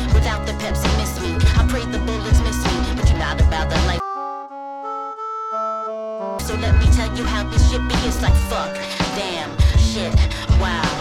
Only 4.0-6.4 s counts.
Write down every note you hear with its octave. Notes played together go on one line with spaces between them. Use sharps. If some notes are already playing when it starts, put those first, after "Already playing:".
Already playing: G4
C#4
C#4
A4
A4
A3
A3
G3